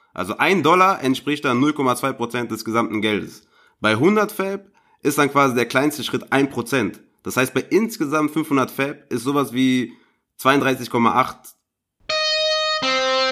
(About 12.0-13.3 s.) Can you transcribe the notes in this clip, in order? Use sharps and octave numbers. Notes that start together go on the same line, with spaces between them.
D#5
C4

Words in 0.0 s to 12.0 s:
Also ein Dollar entspricht dann 0,2% des gesamten Geldes. Bei 100 Fab ist dann quasi der kleinste Schritt 1%. Das heißt, bei insgesamt 500 Fab ist sowas wie 32,8